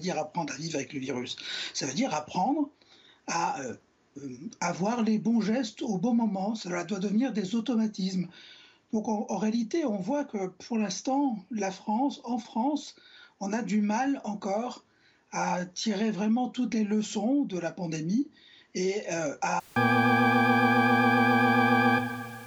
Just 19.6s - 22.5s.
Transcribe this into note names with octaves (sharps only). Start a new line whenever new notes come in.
A#2 B3 G5 G#5 D6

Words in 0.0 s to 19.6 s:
dire apprendre à vivre avec le virus. Ça veut dire apprendre à euh, avoir les bons gestes au bon moment. Cela doit devenir des automatismes. Donc en, réalité, on voit que pour l'instant, la France, en France, on a du mal encore à tirer vraiment toutes les leçons de la pandémie et euh, à